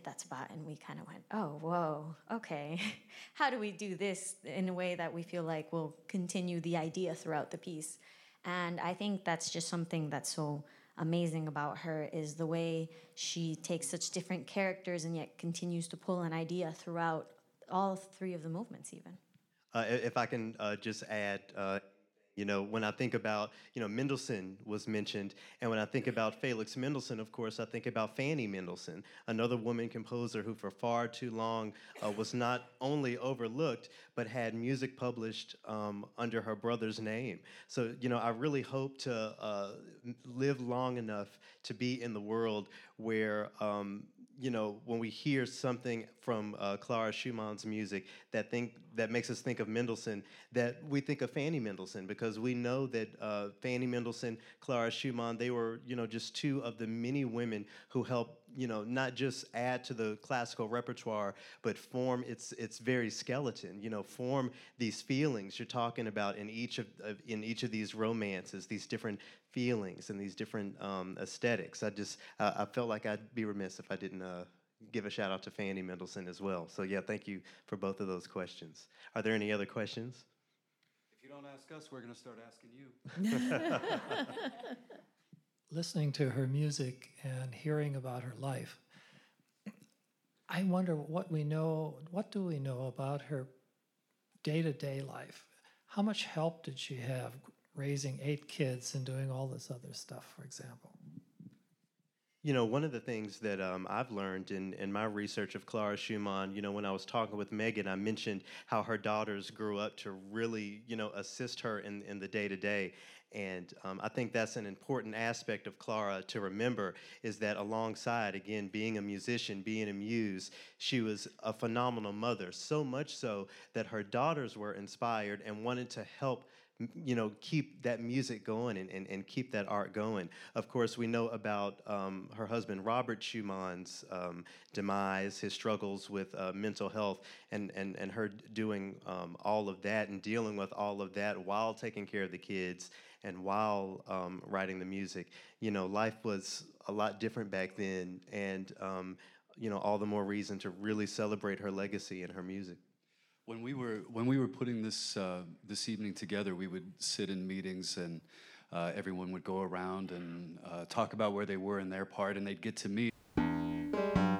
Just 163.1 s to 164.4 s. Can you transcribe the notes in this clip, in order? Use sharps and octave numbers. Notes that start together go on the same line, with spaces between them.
E2 D4
G3 G#3
G2 F#3